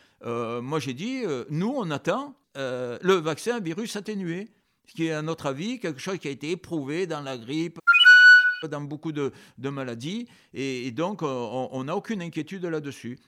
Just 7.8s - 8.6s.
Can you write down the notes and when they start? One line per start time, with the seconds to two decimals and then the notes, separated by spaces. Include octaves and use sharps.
7.88 F6
7.94 D#7
7.99 F#7
8.05 F#6